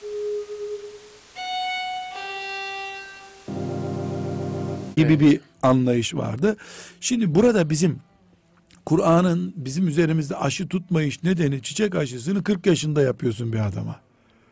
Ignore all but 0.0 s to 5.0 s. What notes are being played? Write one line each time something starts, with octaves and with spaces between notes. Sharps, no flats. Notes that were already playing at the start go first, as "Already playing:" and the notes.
G#4
F#5
G4
G2 C3 D#3 G3 F4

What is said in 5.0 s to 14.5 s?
gibi bir anlayış vardı. Şimdi burada bizim Kur'an'ın bizim üzerimizde aşı tutmayış nedeni çiçek aşısını 40 yaşında yapıyorsun bir adama.